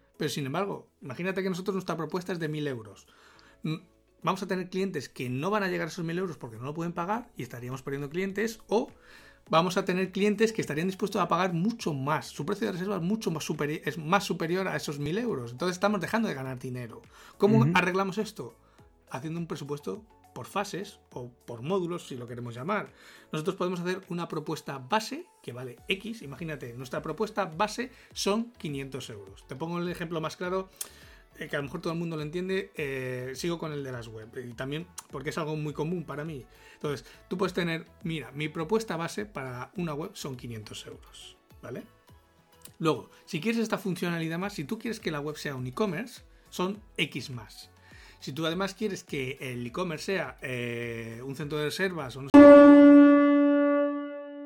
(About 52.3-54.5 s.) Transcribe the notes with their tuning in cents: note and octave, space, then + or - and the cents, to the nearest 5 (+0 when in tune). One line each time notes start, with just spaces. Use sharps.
D4 -40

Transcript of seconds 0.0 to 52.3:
Pero sin embargo, imagínate que nosotros nuestra propuesta es de 1000 euros. Mm, vamos a tener clientes que no van a llegar a esos 1000 euros porque no lo pueden pagar y estaríamos perdiendo clientes o vamos a tener clientes que estarían dispuestos a pagar mucho más. Su precio de reserva es mucho más, superior, es más superior a esos 1000 euros. Entonces estamos dejando de ganar dinero. ¿Cómo arreglamos esto? Haciendo un presupuesto por fases o por módulos, si lo queremos llamar. Nosotros podemos hacer una propuesta base que vale X. Imagínate, nuestra propuesta base son 500 euros. Te pongo el ejemplo más claro eh, que a lo mejor todo el mundo lo entiende, eh, sigo con el de las web. Y también porque es algo muy común para mí. Entonces, tú puedes tener, mira, mi propuesta base para una web son 500 euros. ¿Vale? Luego, si quieres esta funcionalidad más, si tú quieres que la web sea un e-commerce, son X más. Si tú además quieres que el e-commerce sea eh, un centro de reservas o no